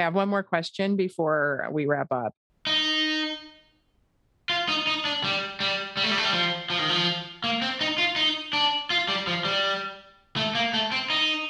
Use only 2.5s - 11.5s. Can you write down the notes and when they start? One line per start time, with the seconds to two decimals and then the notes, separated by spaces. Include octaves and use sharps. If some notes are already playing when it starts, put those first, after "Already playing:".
2.67 D#4
4.50 F4
4.68 D#4
4.87 D#4
5.05 D4
5.24 G3
5.60 G3
5.97 G3
6.04 A3
6.11 G3
6.18 A3
6.25 G3
6.33 F3
6.70 F3
6.79 D#3
6.89 F3
7.44 A#3
7.62 C4
7.81 D#4
7.98 F4
8.16 D#4
8.53 D4
8.90 F4
9.08 G3
9.27 F3
9.45 G3
10.36 A3
10.55 A#3
10.74 A3
10.92 C4
11.10 D#4